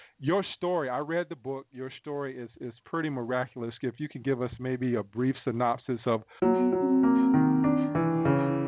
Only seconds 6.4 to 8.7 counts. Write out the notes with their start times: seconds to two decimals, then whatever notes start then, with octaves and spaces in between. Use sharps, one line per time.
6.42 F#3 A#3
6.57 B3
6.72 F#3
6.81 C#4
6.88 C4
7.03 A#3
7.34 D#3
7.64 D4
7.95 E3
8.25 C#3 E4